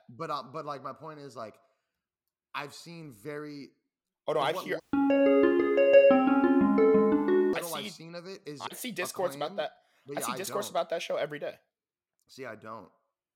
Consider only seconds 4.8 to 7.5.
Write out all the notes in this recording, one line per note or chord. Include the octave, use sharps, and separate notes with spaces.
C#4
C#5
G#4
F4
G#4
C#5
C#5
C4
C#4
F4
G#3
A4
G#3
D4
F#4